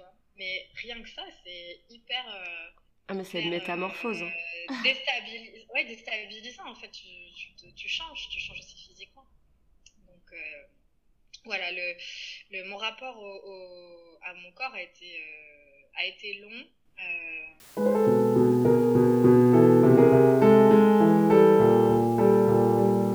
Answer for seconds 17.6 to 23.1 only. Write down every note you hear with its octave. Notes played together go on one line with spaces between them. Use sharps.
G#3 B4
C5
A4 B4
B2
B2
B2 G#4 A#4
B2
B2
E3 A4
C3
G#4 A#4
C3
G#3 A4
G#3
E3
G3 A4
A#2
A#2
G3 A4
A#2
G3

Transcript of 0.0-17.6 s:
vois. Mais rien que ça, c'est hyper. Euh, ah, mais c'est une métamorphose. Euh, hein. déstabilis... ouais, déstabilisant, en fait. Tu, tu, tu, changes, tu changes aussi physiquement. Euh, voilà, le, mon rapport à mon corps a été, euh, a été long. Euh,